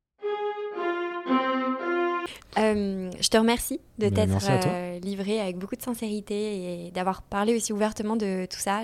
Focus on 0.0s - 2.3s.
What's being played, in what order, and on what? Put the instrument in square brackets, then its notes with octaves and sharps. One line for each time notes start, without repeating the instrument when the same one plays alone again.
[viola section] G#4
F4
C4
F4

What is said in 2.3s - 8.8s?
Euh, je te remercie de t'être euh, livré avec beaucoup de sincérité et d'avoir parlé aussi ouvertement de tout ça.